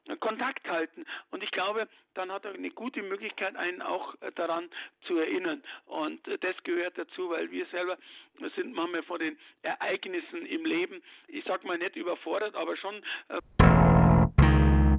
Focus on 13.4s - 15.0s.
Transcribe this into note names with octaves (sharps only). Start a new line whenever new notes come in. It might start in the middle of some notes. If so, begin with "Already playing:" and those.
E1 A1
C#2 D#3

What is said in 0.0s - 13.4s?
Kontakt halten. Und ich glaube, dann hat er eine gute Möglichkeit, einen auch äh, daran zu erinnern. Und äh, das gehört dazu, weil wir selber sind manchmal vor den Ereignissen im Leben, ich sag mal nicht überfordert, aber schon äh,